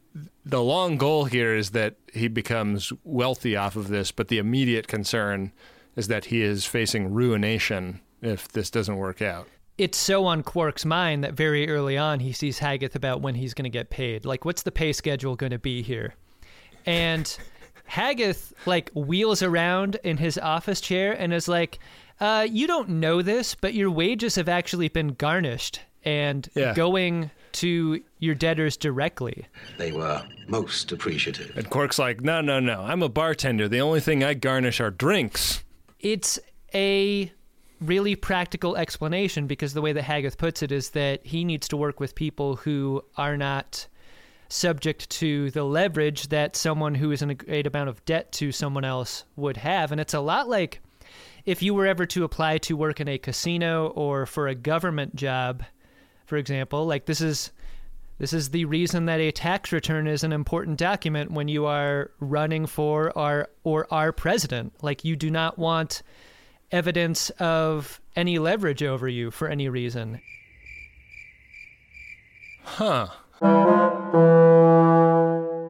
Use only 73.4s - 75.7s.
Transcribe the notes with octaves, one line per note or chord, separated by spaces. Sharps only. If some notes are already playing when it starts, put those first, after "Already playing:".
E3 G3
F3 G#3
E3